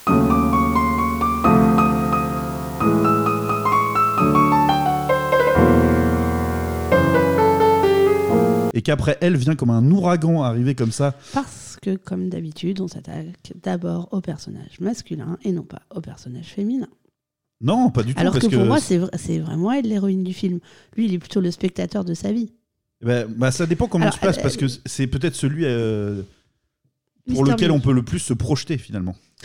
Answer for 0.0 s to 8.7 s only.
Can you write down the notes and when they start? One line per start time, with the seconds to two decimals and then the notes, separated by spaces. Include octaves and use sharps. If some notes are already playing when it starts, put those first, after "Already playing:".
0.07 D#2 C#3 F#3 A3 D#6
0.30 D6
0.53 C#6
0.75 C6
0.98 C#6
1.21 D6
1.44 D2 C3 F3 A3 D#6
1.78 D#6
2.13 D#6
2.80 A2 E3 G#3 D#6
3.04 E6
3.26 D#6
3.49 D#6
3.65 C6
3.72 C#6
3.95 E6
4.17 D2 D3 F#3 A3 D#6
4.35 C#6
4.52 A5
4.69 G5
4.86 F#5
5.09 C5
5.32 C5
5.39 B4
5.47 C5
5.55 E2 B2 F#3 A#3
6.92 F#2 C#3 E3 C5
7.14 B4
7.38 A4
7.60 A4
7.83 G4
8.06 G#4
8.28 A2 F3 A#3